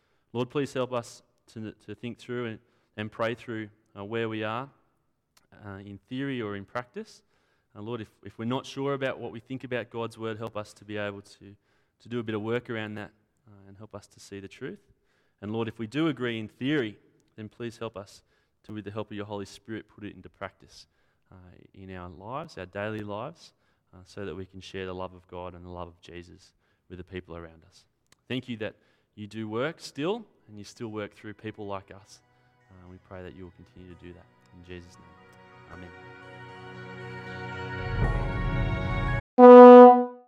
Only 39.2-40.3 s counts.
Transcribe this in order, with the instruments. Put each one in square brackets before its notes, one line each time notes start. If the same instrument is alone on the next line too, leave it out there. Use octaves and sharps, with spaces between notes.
[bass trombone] B3